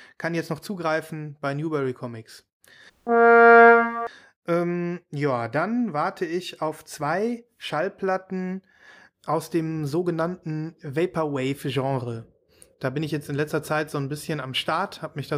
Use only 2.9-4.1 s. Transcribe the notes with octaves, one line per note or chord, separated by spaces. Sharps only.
A#3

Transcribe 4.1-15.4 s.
Ähm, ja, dann warte ich auf zwei Schallplatten aus dem sogenannten Vaporwave-Genre. Da bin ich jetzt in letzter Zeit so ein bisschen am Start, habe mich da